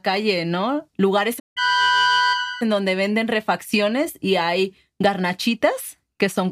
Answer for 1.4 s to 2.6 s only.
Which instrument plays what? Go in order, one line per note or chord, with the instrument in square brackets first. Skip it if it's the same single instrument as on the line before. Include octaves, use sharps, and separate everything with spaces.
[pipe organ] B5 F#6 G6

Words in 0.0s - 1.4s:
calle, ¿no? Lugares